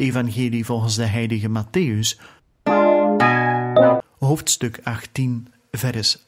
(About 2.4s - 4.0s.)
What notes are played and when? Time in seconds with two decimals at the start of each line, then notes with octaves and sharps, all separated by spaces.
2.66 G#3 D4 F4
3.20 B2 G#5
3.76 A#2 B3 C4 D#5